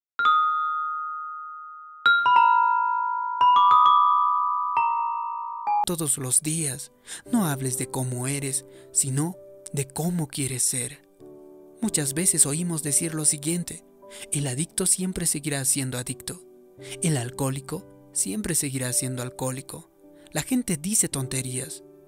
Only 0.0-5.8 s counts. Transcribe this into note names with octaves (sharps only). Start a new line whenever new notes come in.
F6
D#6
F6
B5
A#5
B5
D6
D#6
D6
A#5
G#5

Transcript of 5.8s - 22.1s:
todos los días. No hables de cómo eres, sino de cómo quieres ser. Muchas veces oímos decir lo siguiente, el adicto siempre seguirá siendo adicto. El alcohólico siempre seguirá siendo alcohólico. La gente dice tonterías,